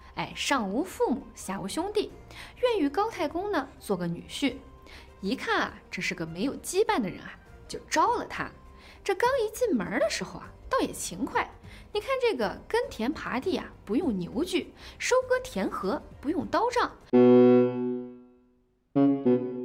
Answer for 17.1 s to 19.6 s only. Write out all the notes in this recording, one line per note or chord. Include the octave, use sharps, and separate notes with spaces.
B2
C#3
B2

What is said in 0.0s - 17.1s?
哎，上无父母，下无兄弟，愿与高太公呢做个女婿。一看啊，这是个没有羁绊的人啊，就招了他。这刚一进门的时候啊，倒也勤快。你看这个耕田耙地啊，不用牛具；收割田禾不用刀杖；